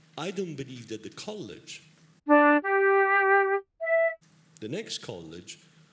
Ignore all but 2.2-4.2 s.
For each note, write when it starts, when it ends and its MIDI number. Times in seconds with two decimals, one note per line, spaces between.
2.28 2.58 62
2.63 3.55 67
3.81 4.09 76